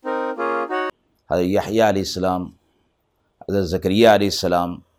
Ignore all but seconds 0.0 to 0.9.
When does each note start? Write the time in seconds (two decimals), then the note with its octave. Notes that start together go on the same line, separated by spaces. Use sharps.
0.05 C4 D#4 A#4
0.37 A#3 C#4 F4 G#4
0.69 D#4 F#4 C#5 F#5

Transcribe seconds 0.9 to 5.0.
حضرت یحییٰ علیہ السلام، حضرت ذکریہ علیہ السلام